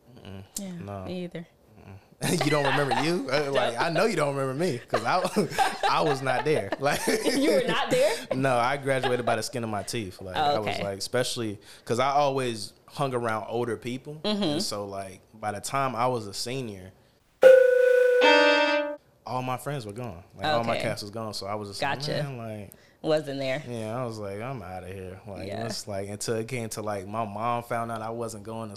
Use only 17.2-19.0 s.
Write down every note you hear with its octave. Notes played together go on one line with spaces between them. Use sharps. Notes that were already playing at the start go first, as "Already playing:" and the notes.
B4 C5
D4 D#4